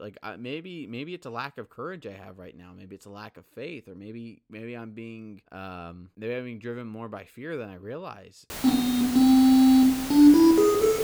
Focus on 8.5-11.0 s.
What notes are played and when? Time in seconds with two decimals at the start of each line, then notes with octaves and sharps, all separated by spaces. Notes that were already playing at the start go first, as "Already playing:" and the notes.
8.64 C4
8.67 B3
9.16 C4
10.10 D4
10.34 E4
10.58 G#4
10.82 A4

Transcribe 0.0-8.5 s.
Like, uh, maybe, maybe it's a lack of courage I have right now. Maybe it's a lack of faith, or maybe, maybe I'm being, um, maybe I'm being driven more by fear than I realize.